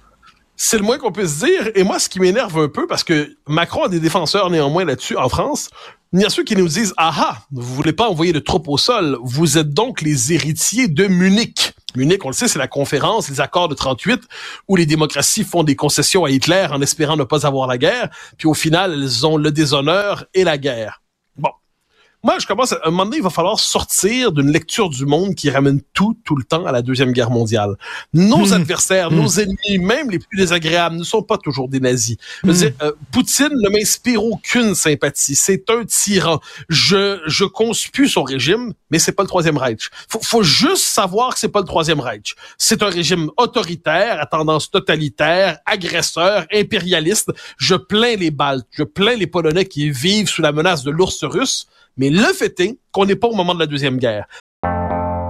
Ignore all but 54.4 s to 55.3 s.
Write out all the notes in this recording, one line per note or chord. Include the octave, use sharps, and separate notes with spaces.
F2 A3
F2